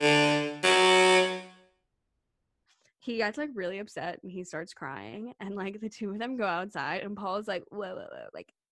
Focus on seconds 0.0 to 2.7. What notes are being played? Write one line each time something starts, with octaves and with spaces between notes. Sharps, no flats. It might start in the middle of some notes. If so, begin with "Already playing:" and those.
Already playing: D3
F#3